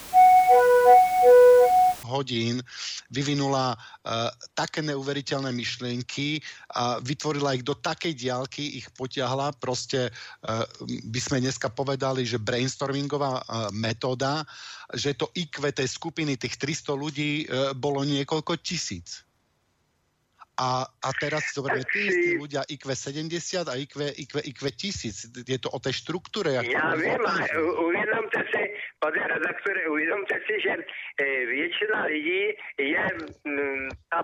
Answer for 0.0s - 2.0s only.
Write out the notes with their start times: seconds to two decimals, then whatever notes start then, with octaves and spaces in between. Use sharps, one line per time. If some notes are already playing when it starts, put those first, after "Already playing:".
0.14 F#5
0.50 B4
0.85 F#5
1.22 B4
1.58 F#5